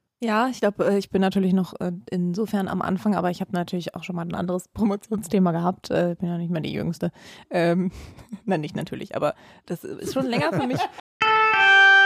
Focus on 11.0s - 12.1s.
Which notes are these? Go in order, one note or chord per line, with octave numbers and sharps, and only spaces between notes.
A4
G4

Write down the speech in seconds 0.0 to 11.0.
Ja, ich glaube, äh, ich bin natürlich noch äh, insofern am Anfang, aber ich habe natürlich auch schon mal ein anderes Promotionsthema gehabt. Äh, bin ja nicht mehr die Jüngste. Ähm, nein, nicht natürlich, aber das ist schon länger für mich